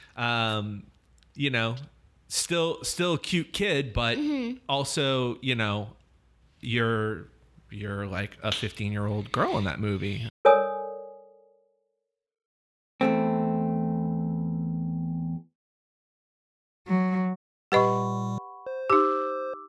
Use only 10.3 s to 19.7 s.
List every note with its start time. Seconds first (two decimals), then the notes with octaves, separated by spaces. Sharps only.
10.45 A4 A#4 C#5 D5 G#5 D#6
13.01 E2 A3 C4
16.88 F#3
17.72 A#2 G3 G4 B4 D#5 F#5 B5 C#6
18.67 C5
18.90 D#4 G4 D6 E6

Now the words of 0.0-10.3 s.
Um, you know, still still a cute kid, but Mm-hmm. also, you know, you're you're like a 15 year old girl in that movie.